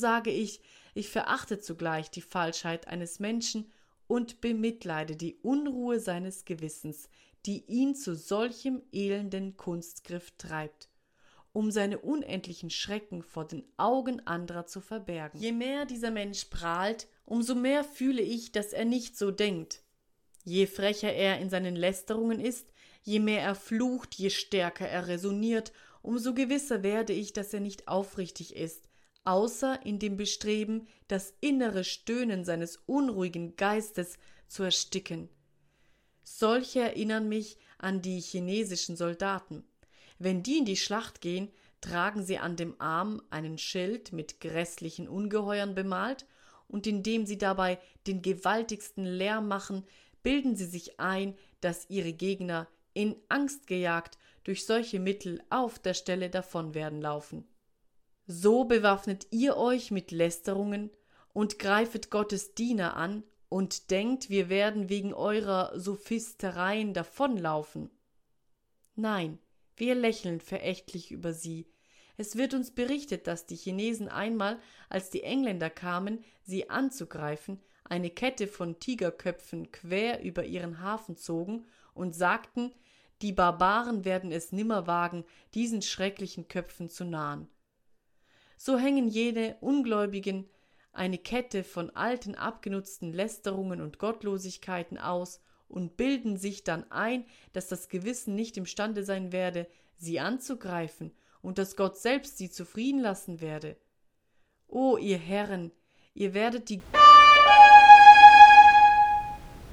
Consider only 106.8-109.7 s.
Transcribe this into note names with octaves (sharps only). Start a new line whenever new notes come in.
D5
G#5